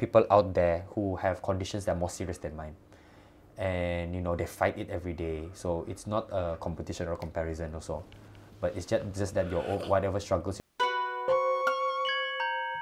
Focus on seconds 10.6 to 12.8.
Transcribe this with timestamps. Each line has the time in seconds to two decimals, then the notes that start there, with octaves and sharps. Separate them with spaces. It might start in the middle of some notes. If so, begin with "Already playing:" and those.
10.80 F#4 B4
11.28 C5 C#6
11.67 F6
12.05 G#6 C#7 F#7
12.40 A#5 G6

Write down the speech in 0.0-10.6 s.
people out there who have conditions that are more serious than mine, and you know they fight it every day. So it's not a competition or comparison also, but it's just just that your whatever struggles